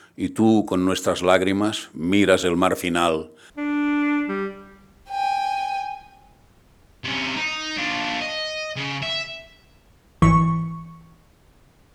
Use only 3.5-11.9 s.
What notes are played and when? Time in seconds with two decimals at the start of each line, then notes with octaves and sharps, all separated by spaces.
3.57 D4
4.29 G3
5.09 G5 G#5
7.04 C3 C#4
7.36 D#4
7.77 D4 F4
8.22 D#5
8.76 C#3
9.02 E5
10.22 G#1 E3 C#6